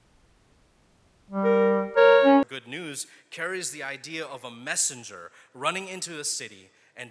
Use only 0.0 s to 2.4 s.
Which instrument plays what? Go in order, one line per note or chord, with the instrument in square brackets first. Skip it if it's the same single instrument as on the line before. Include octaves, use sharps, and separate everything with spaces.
[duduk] G3
[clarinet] A#4
[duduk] A#4 [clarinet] C#5
[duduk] C#4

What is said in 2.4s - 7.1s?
good news carries the idea of a messenger running into a city and